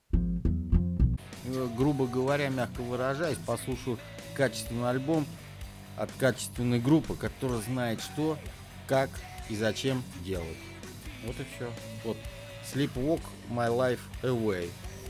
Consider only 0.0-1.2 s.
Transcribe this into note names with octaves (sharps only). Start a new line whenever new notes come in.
G#1 F3
E2 F#3
F2 F3
B1 F3